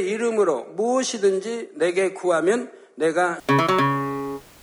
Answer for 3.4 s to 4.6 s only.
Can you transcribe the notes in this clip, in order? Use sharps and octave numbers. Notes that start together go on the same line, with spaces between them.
C#3
E3
F#3
C#3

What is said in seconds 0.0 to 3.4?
이름으로 무엇이든지 내게 구하면 내가